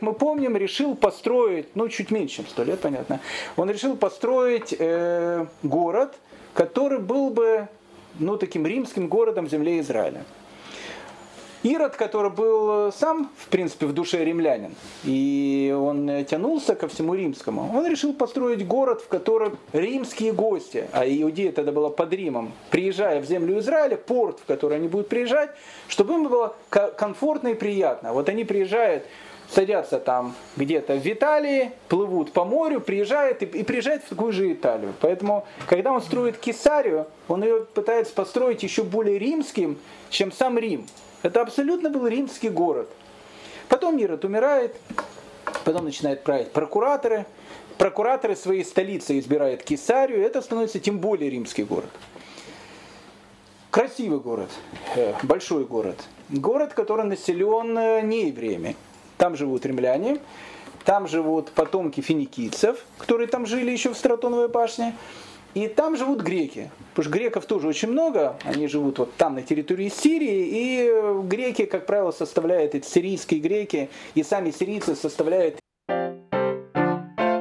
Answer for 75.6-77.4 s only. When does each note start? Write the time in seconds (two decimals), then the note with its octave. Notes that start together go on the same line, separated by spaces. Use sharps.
75.89 F3 C4 G4 D5 F5
76.32 C3 G3 C4 A4 C5
76.75 D3 F3 D4
77.18 A3 F4 C5 F5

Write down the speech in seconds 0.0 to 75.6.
мы помним, решил построить, ну чуть меньше, чем сто лет, понятно, он решил построить э, город, который был бы ну, таким римским городом земле Израиля. Ирод, который был сам, в принципе, в душе римлянин, и он тянулся ко всему римскому, он решил построить город, в котором римские гости, а Иудея тогда была под Римом, приезжая в землю Израиля, порт, в который они будут приезжать, чтобы им было комфортно и приятно. Вот они приезжают садятся там где-то в Италии, плывут по морю, приезжают и, и приезжают в такую же Италию. Поэтому, когда он строит Кесарию, он ее пытается построить еще более римским, чем сам Рим. Это абсолютно был римский город. Потом Ирод умирает, потом начинают править прокураторы. Прокураторы своей столицы избирают Кесарию, это становится тем более римский город. Красивый город, э, большой город. Город, который населен э, не евреями. Там живут римляне, там живут потомки финикийцев, которые там жили еще в Стратоновой башне. И там живут греки. Потому что греков тоже очень много. Они живут вот там, на территории Сирии. И э, греки, как правило, составляют эти сирийские греки. И сами сирийцы составляют